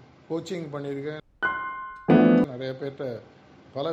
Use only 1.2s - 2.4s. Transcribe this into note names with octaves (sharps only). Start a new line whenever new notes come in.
C6 F#6
E3 F3 A3 B3 D4 E4